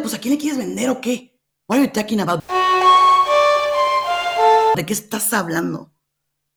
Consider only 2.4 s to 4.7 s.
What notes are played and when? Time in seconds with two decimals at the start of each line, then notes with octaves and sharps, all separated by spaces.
2.51 F#4
2.84 C#6
3.28 D5
3.75 C6
4.06 F5
4.40 A4